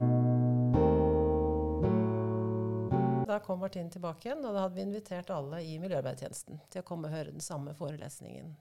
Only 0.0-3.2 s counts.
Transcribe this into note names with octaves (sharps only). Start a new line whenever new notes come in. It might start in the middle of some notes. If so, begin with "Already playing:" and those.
Already playing: B2 A3 D#4
D#2 D#3 A3 C4
A2 F#3 A3
C3 F#3 A3